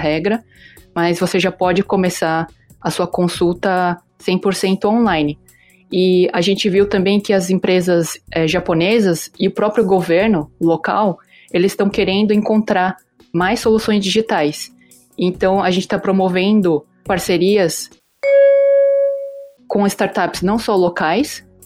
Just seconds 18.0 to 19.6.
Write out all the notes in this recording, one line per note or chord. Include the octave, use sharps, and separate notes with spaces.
C#5